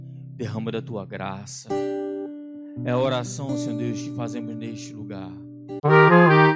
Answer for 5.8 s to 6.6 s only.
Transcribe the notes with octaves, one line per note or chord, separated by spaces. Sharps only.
D3
D#3 G4 A#4
F3 F4 G#4
D#3 D#4 G4